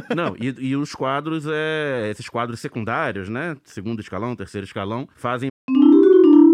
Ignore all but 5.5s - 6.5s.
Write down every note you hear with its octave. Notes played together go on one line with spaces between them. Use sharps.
C4
D4
E4
G4
F#4
E4
D4
E4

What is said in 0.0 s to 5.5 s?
não, e, e os quadros, é, esses quadros secundários, né, segundo escalão, terceiro escalão, fazem